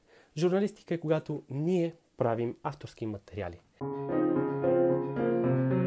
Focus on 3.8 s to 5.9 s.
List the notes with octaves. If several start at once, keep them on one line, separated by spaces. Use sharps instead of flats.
C#3
F3 C4 D#4
C#3
F3 C4 F4
C#3
F3 A#3
C3
F#3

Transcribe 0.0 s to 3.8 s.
Журналистика е когато ние правим авторски материали,